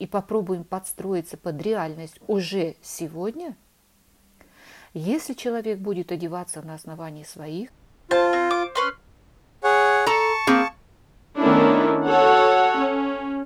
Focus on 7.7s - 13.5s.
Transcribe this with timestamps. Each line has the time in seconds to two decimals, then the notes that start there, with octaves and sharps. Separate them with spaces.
8.11 F4 C5 A5
8.33 C4
8.51 D6
8.75 C#4 B4 C6
9.64 G#4 C#5 F#5
10.06 A4 A5 A#5 C#6
10.47 A#3 C4 G#4
11.37 D#3 A3 B3 C#4 D4 E4
12.06 F#4 A4 C#5 F#5
12.78 C#4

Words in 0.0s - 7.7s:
попробуем подстроиться под реальность уже сегодня– если человек будет одеваться на основании своих